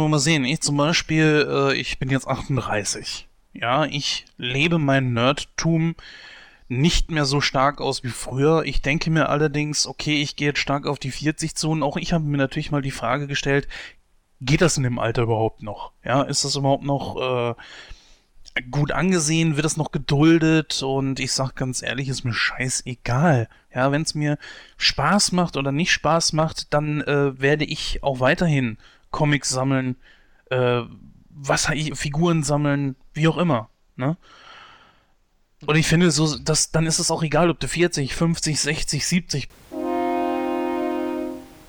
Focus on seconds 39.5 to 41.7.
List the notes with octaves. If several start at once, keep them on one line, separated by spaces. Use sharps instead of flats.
C4 D#4 F4